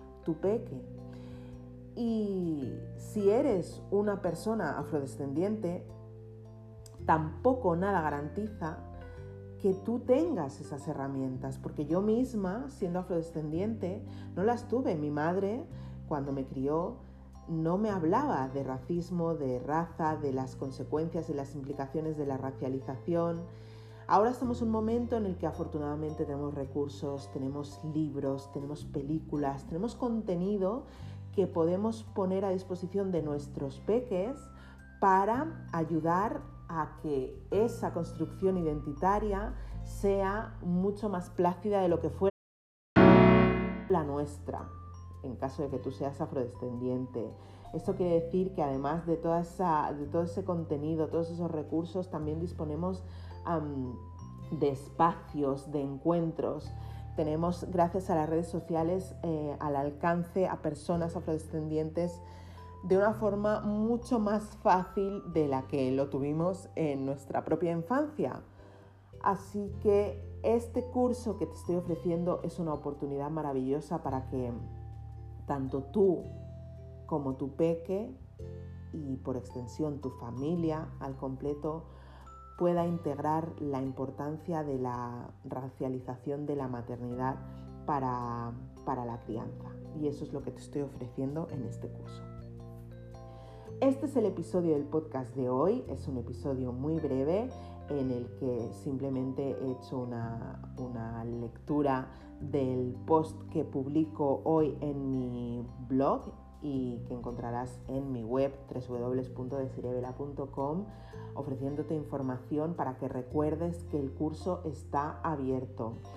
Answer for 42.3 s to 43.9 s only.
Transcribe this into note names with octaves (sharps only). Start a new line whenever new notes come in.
B1 A2 F#3 A3